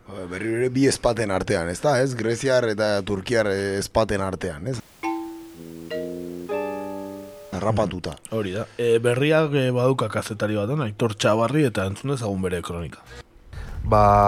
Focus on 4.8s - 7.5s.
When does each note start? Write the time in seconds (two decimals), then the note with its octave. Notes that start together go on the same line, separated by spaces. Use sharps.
5.03 E4 G5 A5
5.55 E2
5.91 F2 A#4 D#5
6.49 G2 G#4 D5 A5